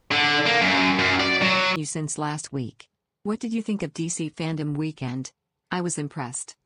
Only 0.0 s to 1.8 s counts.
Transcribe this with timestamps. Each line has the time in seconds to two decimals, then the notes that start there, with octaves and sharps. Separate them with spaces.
0.12 D3
0.47 A#3
0.62 F#2
0.99 F#2
1.20 D5
1.42 F#3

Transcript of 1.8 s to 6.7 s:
you since last week. What did you think of DC Fandom Weekend? I was impressed.